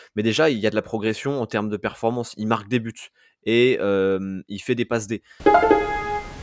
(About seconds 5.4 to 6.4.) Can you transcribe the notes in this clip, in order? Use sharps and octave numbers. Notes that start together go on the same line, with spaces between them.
G#4
F5
A4
G#4